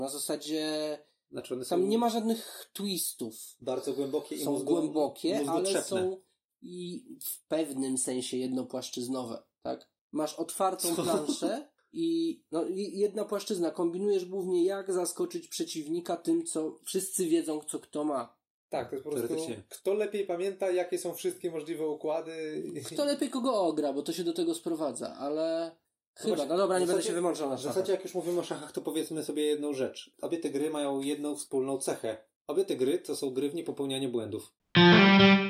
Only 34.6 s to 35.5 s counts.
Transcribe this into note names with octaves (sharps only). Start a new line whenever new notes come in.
F3
A3
G3
G3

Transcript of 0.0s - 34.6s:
Na zasadzie Znaczy one są tam nie ma żadnych twistów. bardzo głębokie i Są mózgu- głębokie, ale są i w pewnym sensie jednopłaszczyznowe, tak? Masz otwartą planszę i no, i jedna płaszczyzna. Kombinujesz głównie jak zaskoczyć przeciwnika tym, co wszyscy wiedzą, co kto ma. Tak, to jest po prostu kto lepiej pamięta, jakie są wszystkie możliwe układy. Kto lepiej kogo ogra, bo to się do tego sprowadza, ale chyba, właśnie, no dobra, nie w będę zasadzie- się wymączał na W szachach. zasadzie jak już mówimy o szachach, to powiedzmy sobie jedną rzecz. Obie te gry mają jedną wspólną cechę. Obie te gry to są gry w niepopełnianiu błędów.